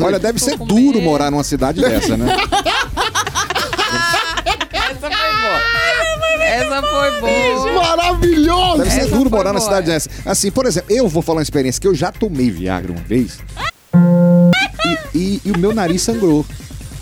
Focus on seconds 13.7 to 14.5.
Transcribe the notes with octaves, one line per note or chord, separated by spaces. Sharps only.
F3